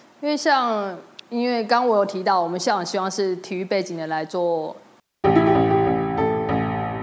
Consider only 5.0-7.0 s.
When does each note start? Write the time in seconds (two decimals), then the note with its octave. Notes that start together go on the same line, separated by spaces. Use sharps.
5.24 A1 G4
5.35 E4
5.46 G4
5.55 A1
5.70 G4
5.86 A1
6.17 A1 A4
6.49 A1